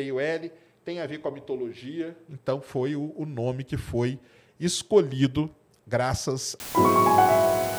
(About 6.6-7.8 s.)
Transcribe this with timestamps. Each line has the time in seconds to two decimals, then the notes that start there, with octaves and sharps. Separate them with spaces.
6.75 G#2 F#3 B3 E4 B5
6.85 C#6
6.96 C#6
7.06 G#5
7.18 F#5
7.28 E5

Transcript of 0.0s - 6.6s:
e o L, tem a ver com a mitologia, então foi o, o nome que foi escolhido graças